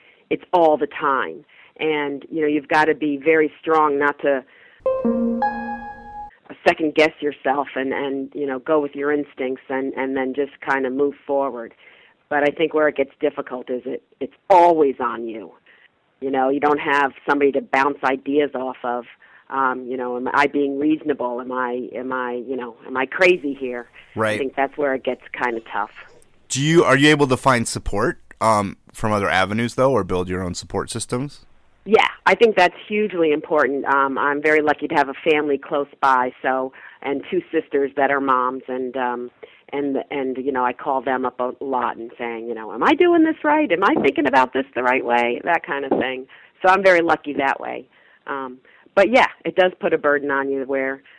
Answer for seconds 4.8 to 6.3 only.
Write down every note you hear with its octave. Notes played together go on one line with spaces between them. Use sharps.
C5
A#3
G#5